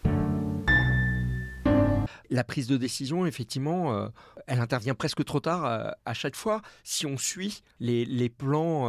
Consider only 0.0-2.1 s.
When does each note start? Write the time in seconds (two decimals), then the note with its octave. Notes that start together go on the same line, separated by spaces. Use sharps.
0.05 F#2 D3 A3
0.68 B1 A6
1.65 F#1 G#2 C4 D4